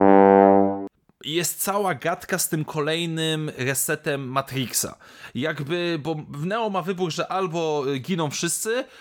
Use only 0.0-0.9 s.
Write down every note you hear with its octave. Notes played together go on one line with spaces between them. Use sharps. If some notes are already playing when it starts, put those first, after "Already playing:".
Already playing: G2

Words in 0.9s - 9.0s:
jest cała gadka z tym kolejnym resetem Matrixa. Jakby, bo Neo ma wybór, że albo giną wszyscy,